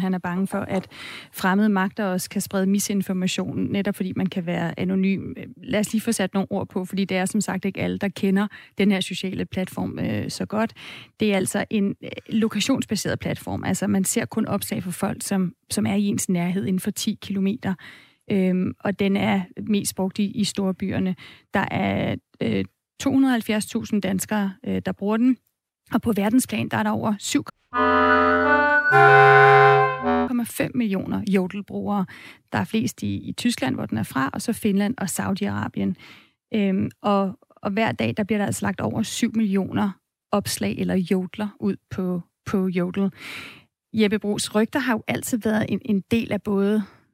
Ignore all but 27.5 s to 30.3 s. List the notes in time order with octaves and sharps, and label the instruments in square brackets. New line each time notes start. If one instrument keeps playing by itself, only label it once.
[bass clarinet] F2 [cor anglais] B3 [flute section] C6
[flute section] F#6
[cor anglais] D4
[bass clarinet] C#3 [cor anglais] F4 [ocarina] G5
[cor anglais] C5
[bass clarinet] E2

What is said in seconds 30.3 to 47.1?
7,5 millioner jodelbrugere. Der er flest i, i Tyskland, hvor den er fra, og så Finland og Saudi-Arabien. Øhm, og, og hver dag, der bliver der altså lagt over 7 millioner opslag eller jodler ud på, på jodel. Jeppe Brugs rygter har jo altid været en, en del af både